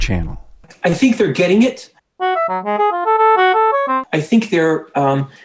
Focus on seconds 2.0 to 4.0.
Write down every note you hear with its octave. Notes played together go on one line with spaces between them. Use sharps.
F#4
E5
F#3
G#3
G#4
F4
A4
A4
F#4
A4
C#5
C4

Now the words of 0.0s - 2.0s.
channel? I think they're getting it.